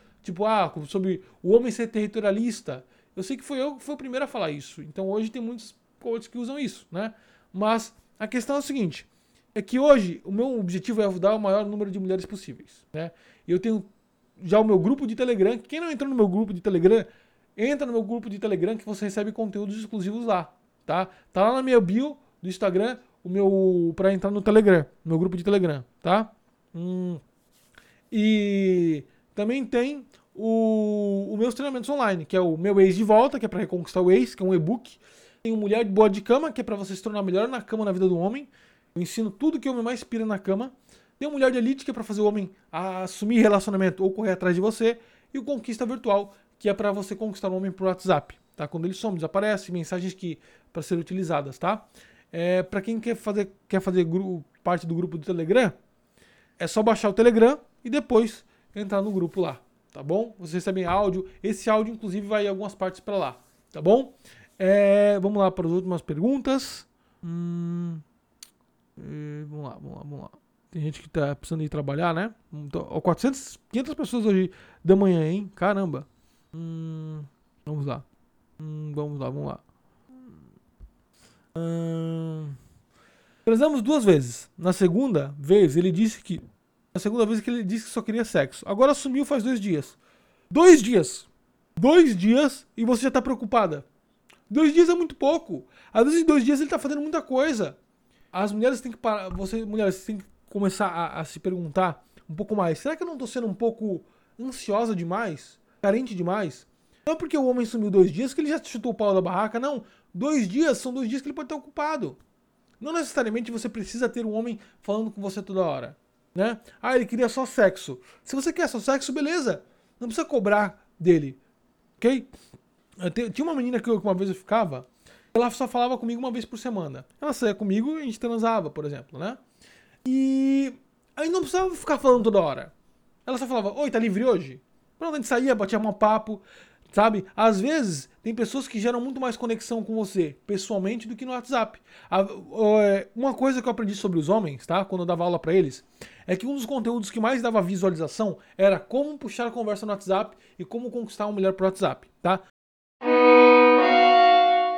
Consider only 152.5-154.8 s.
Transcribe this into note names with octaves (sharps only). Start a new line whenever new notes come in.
B3 D#4
F#4 F5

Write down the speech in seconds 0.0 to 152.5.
Tipo, ah, sobre o homem ser territorialista. Eu sei que foi eu que fui o primeiro a falar isso. Então hoje tem muitos coaches que usam isso, né? Mas a questão é o seguinte: é que hoje o meu objetivo é ajudar o maior número de mulheres possíveis, né? Eu tenho já o meu grupo de Telegram. Quem não entrou no meu grupo de Telegram, entra no meu grupo de Telegram que você recebe conteúdos exclusivos lá, tá? Tá lá na minha bio do Instagram o meu para entrar no Telegram, meu grupo de Telegram, tá? Hum. E também tem o, o meus treinamentos online, que é o meu ex de volta, que é para reconquistar o ex, que é um e-book. Tem o Mulher de Boa de Cama, que é para você se tornar melhor na cama na vida do homem. Eu ensino tudo que o homem mais inspira na cama. Tem o Mulher de Elite, que é para fazer o homem assumir relacionamento ou correr atrás de você. E o Conquista Virtual, que é para você conquistar o homem por WhatsApp, tá? Quando ele some, desaparece, mensagens que para serem utilizadas, tá? É, para quem quer fazer, quer fazer parte do grupo do Telegram, é só baixar o Telegram e depois entrar no grupo lá, tá bom? Vocês recebem áudio, esse áudio inclusive vai em algumas partes para lá, tá bom? É, vamos lá para as últimas perguntas. Hum, é, vamos lá, vamos lá, vamos lá. Tem gente que tá precisando ir trabalhar, né? Então, 400, 500 pessoas hoje da manhã, hein? Caramba. Hum, vamos lá. Hum, vamos lá, vamos lá. Hum... Transamos duas vezes. Na segunda vez, ele disse que. Na segunda vez que ele disse que só queria sexo. Agora sumiu faz dois dias. Dois dias! Dois dias e você já tá preocupada. Dois dias é muito pouco. Às vezes em dois dias ele tá fazendo muita coisa. As mulheres têm que parar. Você, mulheres, têm que começar a, a se perguntar um pouco mais. Será que eu não tô sendo um pouco ansiosa demais? Carente demais? Não é porque o homem sumiu dois dias que ele já chutou o pau da barraca, não. Dois dias são dois dias que ele pode estar ocupado. Não necessariamente você precisa ter um homem falando com você toda hora. Né? Ah, ele queria só sexo. Se você quer só sexo, beleza. Não precisa cobrar dele. Ok? Tinha uma menina que uma vez eu ficava, ela só falava comigo uma vez por semana. Ela saía comigo e a gente transava, por exemplo, né? E aí não precisava ficar falando toda hora. Ela só falava, oi, tá livre hoje? Pronto, a gente saía, batia um papo. Sabe? Às vezes, tem pessoas que geram muito mais conexão com você, pessoalmente, do que no WhatsApp. É, uma coisa que eu aprendi sobre os homens, tá? Quando eu dava aula para eles, é que um dos conteúdos que mais dava visualização era como puxar a conversa no WhatsApp e como conquistar uma mulher pro WhatsApp, tá?